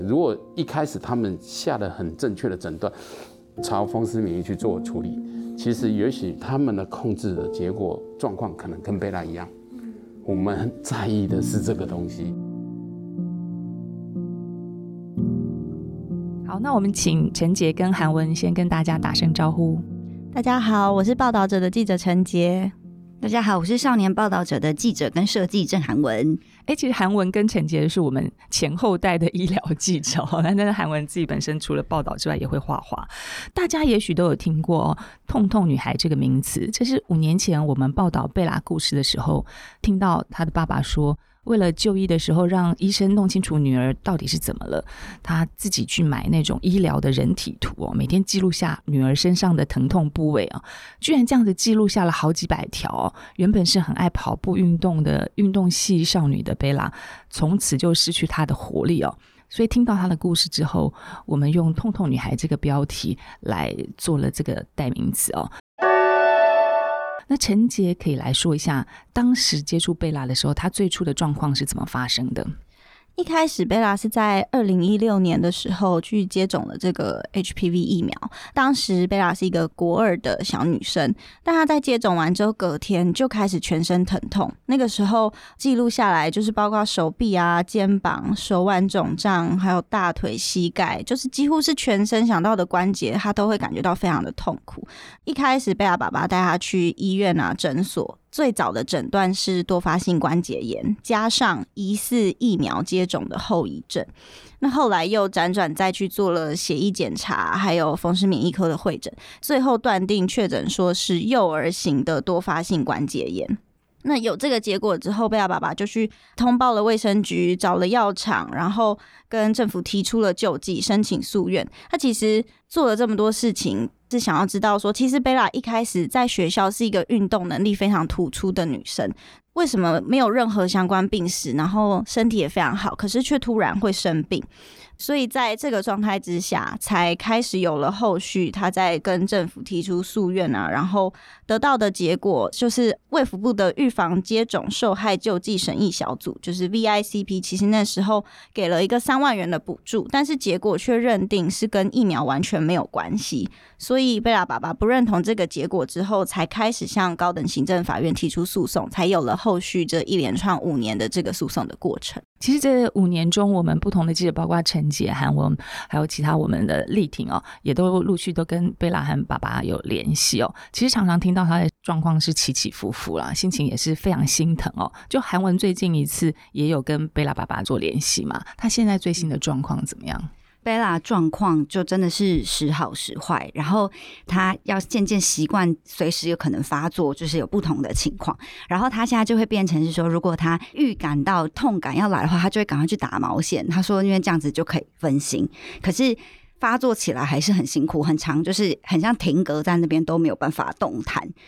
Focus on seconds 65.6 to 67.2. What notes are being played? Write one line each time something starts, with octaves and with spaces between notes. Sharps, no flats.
F#4 C#5 D5 E5 A5